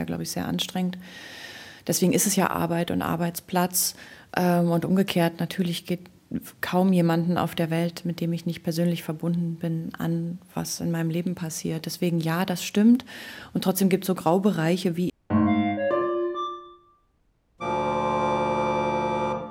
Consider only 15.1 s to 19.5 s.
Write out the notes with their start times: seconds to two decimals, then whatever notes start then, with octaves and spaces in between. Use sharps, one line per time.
15.30 G#2 A3
15.46 F5
15.77 C#5
15.91 F4 D5
16.35 D6
17.61 D2 A#2 F3 D6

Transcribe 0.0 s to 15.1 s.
glaube ich, sehr anstrengend. Deswegen ist es ja Arbeit und Arbeitsplatz. Ähm, und umgekehrt, natürlich geht kaum jemanden auf der Welt, mit dem ich nicht persönlich verbunden bin, an, was in meinem Leben passiert. Deswegen ja, das stimmt. Und trotzdem gibt es so Graubereiche wie